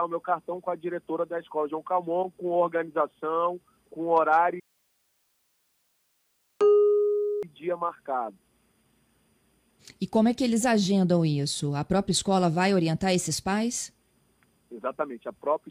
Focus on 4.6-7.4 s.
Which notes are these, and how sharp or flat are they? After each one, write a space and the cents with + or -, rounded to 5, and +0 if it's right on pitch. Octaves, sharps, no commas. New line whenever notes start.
G#4 -5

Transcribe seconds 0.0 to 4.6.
o meu cartão com a diretora da escola João Calmon, com organização, com horário